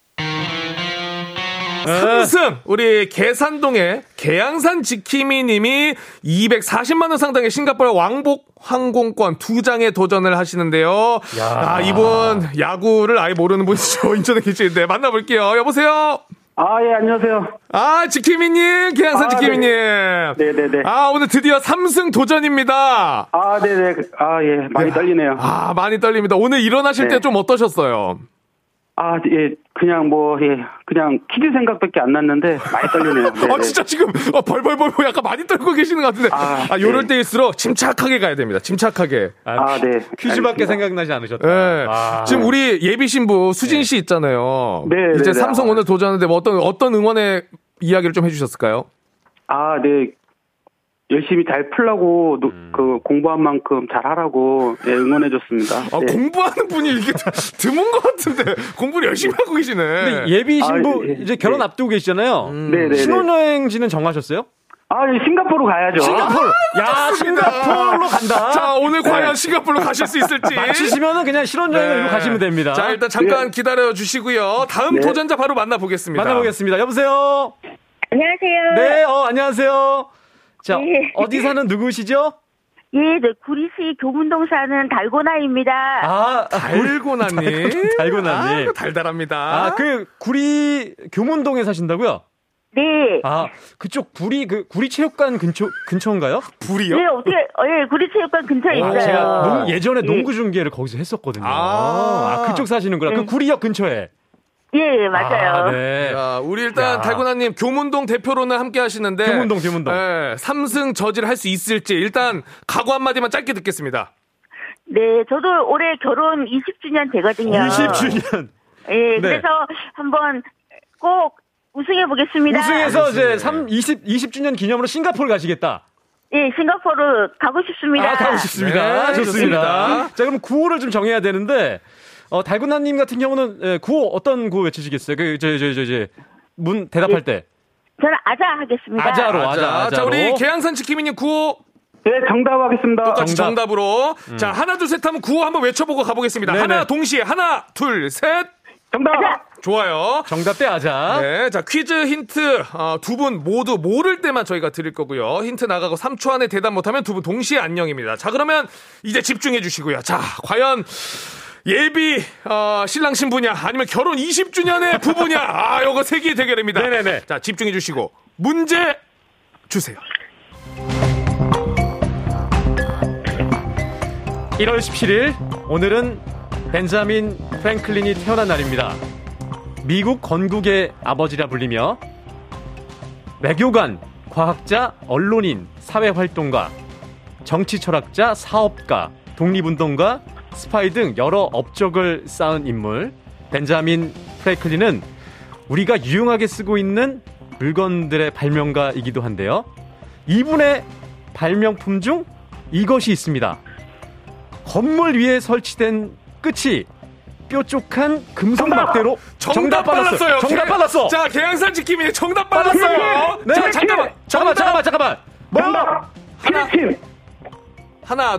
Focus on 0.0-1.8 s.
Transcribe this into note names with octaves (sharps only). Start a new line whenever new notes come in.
D#3
F3
E3
F3
F#3
F#3
F3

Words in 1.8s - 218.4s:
네. 3승 우리 계산동의 계양산 지키미 님이 240만 원 상당의 싱가포르 왕복 항공권 두 장에 도전을 하시는데요. 야. 아, 이분 야구를 아예 모르는 분이죠. 인천에 계시는데 만나볼게요. 여보세요. 아, 예, 안녕하세요. 아, 지키미님, 계양산 아, 지키미님. 네. 네네네. 아, 오늘 드디어 3승 도전입니다. 아, 네네. 아, 예, 많이 떨리네요. 아, 많이 떨립니다. 오늘 일어나실 네. 때좀 어떠셨어요? 아, 예, 그냥 뭐, 예, 그냥 퀴즈 생각밖에 안 났는데 많이 떨리네요. 네, 아, 진짜 지금 어, 벌벌벌 약간 많이 떨고 계시는 것 같은데. 아, 아 요럴 네. 때일수록 침착하게 가야 됩니다. 침착하게. 아, 아 네. 퀴즈밖에 생각나지 않으셨다. 네. 아. 지금 우리 예비 신부 수진 씨 있잖아요. 네. 이제 네, 네. 삼성 오늘 도전하는데 뭐 어떤 어떤 응원의 이야기를 좀 해주셨을까요? 아, 네. 열심히 잘 풀라고 음. 그 공부한 만큼 잘 하라고 예, 응원해 줬습니다. 아, 네. 공부하는 분이 이게 드문 것 같은데 공부를 열심히 하고 계시네. 예비 신부 아, 예, 이제 결혼 네. 앞두고 계시잖아요. 음. 네, 네, 신혼여행지는 정하셨어요? 아, 싱가포르 가야죠. 싱가포르. 아, 야, 싱가포르로 간다. 자, 오늘 과연 네. 싱가포르로 가실 수 있을지. 맞히시면은 그냥 신혼여행으로 네. 가시면 됩니다. 자, 일단 잠깐 네. 기다려 주시고요. 다음 네. 도전자 바로 만나보겠습니다. 만나보겠습니다. 여보세요? 안녕하세요. 네, 어, 안녕하세요. 자, 네. 어디 사는 누구시죠? 예, 네, 구리시 교문동 사는 달고나입니다. 아, 달고나님. 달고나님. 아, 달달합니다. 아, 그, 구리 교문동에 사신다고요? 네. 아, 그쪽 구리, 그, 구리 체육관 근처, 근처인가요? 구리요? 네, 어떻게, 어, 예, 구리 체육관 근처에 아, 있어요. 제가 농, 예전에 네. 농구 중계를 거기서 했었거든요. 아, 아 그쪽 사시는구나. 그 네. 그 구리역 근처에. 예, 맞아요. 아, 네. 자, 우리 일단 달고나님 교문동 대표로는 함께 하시는데. 교문동, 교문동. 네, 3승 저지를 할수 있을지 일단 각오 한마디만 짧게 듣겠습니다. 네, 저도 올해 결혼 20주년 되거든요. 20주년? 예, 네. 그래서 한번 꼭 우승해 보겠습니다. 우승해서 이제 3, 20, 20주년 기념으로 싱가포르 가시겠다. 예, 싱가포르 가고 싶습니다. 아, 가고 싶습니다. 네, 좋습니다. 좋습니다. 자, 그럼 구호를 좀 정해야 되는데, 어, 달군나님 같은 경우는 예, 구호 어떤 구호 외치시겠어요? 그, 저, 저, 저, 저, 문 대답할 예. 때. 저는 아자 하겠습니다. 아자로, 아자. 아자. 자, 우리 계양산 지킴이님 구호. 네, 정답하겠습니다. 똑같이 정답. 으로 음. 자, 하나, 둘, 셋 하면 구호 한번 외쳐보고 가보겠습니다. 네네. 하나, 동시에. 하나, 둘, 셋. 정답! 아자. 좋아요. 정답 대 아자. 네, 자 퀴즈 힌트 어, 두분 모두 모를 때만 저희가 드릴 거고요. 힌트 나가고 3초 안에 대답 못하면 두분 동시에 안녕입니다. 자 그러면 이제 집중해 주시고요. 자 과연 예비 어, 신랑 신부냐 아니면 결혼 20주년의 부부냐 아 요거 세기 대결입니다. 네네네. 자 집중해 주시고 문제 주세요. 1월 17일 오늘은 벤자민 프랭클린이 태어난 날입니다. 미국 건국의 아버지라 불리며 외교관, 과학자, 언론인, 사회활동가, 정치 철학자, 사업가, 독립운동가, 스파이 등 여러 업적을 쌓은 인물 벤자민 프레클린은 우리가 유용하게 쓰고 있는 물건들의 발명가이기도 한데요. 이분의 발명품 중 이것이 있습니다. 건물 위에 설치된 끝이 뾰족한 금속 막대로 정답, 정답 빨랐어요. 정답 빨랐어. 자, 계양산 지킴이 정답 빨랐어요. 네, 자, 잠깐만. 잠깐만, 잠깐만, 잠깐만. 뭐? 하나, 하나,